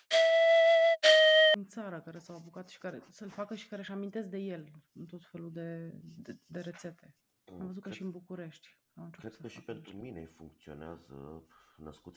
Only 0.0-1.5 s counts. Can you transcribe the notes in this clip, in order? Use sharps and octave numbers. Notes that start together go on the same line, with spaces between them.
E5
D#5